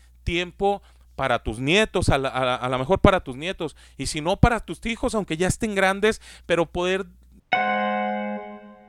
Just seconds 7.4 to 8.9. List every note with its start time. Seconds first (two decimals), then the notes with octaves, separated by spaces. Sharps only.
7.53 G#3 C5 F#5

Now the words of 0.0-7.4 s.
tiempo para tus nietos, a, a la- a lo mejor para tus nietos, y si no para tus hijos, aunque ya estén grandes, pero poder